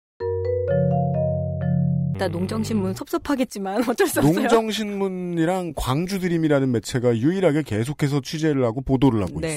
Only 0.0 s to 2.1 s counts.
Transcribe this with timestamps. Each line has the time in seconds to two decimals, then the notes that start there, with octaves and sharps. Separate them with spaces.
0.20 F#2 A#4
0.45 B4
0.68 C#3 F3 C#5
0.91 F5
1.14 F#2 D#5
1.61 C#3 F3